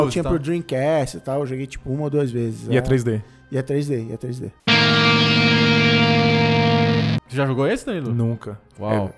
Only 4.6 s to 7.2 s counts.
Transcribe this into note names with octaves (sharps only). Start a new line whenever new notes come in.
A2 D#3 A#3